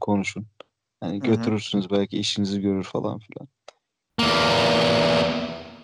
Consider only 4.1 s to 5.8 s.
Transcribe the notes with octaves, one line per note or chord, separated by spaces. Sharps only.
E2 A#3